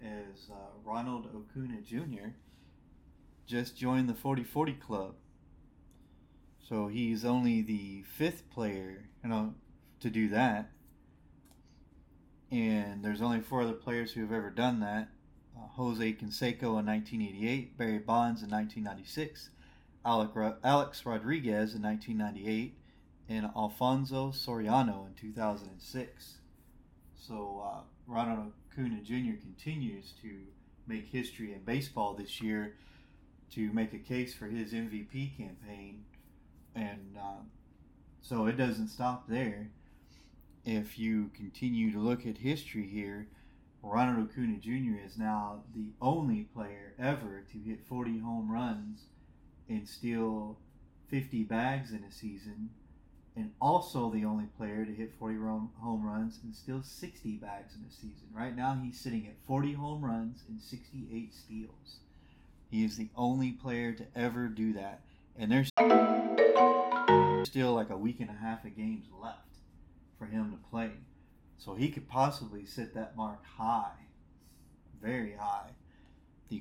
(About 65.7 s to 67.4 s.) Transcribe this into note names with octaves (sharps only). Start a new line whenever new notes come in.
A#3 B3 A4 D#5 F5
A3 E4 G4 B4 E5 F#5
A4 A#4 C#5 D5
B3 C#5 F#5 C6
B5 F6
F#2 D3 G#3 F#4 A#4 A#5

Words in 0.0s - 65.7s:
as uh, Ronald Acuna Jr. just joined the 4040 Club. So he's only the fifth player, you know, to do that. And there's only four other players who have ever done that. Uh, Jose Canseco in 1988, Barry Bonds in 1996, Alex Rodriguez in 1998, and Alfonso Soriano in 2006. So uh, Ronald Acuna Jr. continues to make history in baseball this year to make a case for his MVP campaign, and uh, so it doesn't stop there. If you continue to look at history here, Ronald Acuna Jr. is now the only player ever to hit 40 home runs and steal 50 bags in a season, and also the only player to hit 40 home runs and steal 60 bags in a season. Right now, he's sitting at 40 home runs and 68 steals. He is the only player to ever do that, and there's